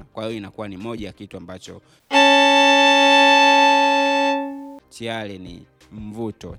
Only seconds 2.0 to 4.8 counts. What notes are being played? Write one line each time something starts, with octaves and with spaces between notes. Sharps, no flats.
C#4 A5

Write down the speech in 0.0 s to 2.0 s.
Kwa hiyo inakuwa ni moja ya kitu ambacho